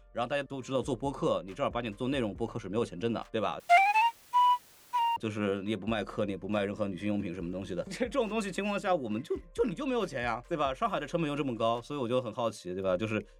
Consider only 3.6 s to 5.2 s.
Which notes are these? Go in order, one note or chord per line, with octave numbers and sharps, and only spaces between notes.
F5
G5
G#5
A5
A#5
B5
B5
A#5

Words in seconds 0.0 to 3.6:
然后大家都知道做播客，你正儿八经做内容播客是没有钱挣的，对吧？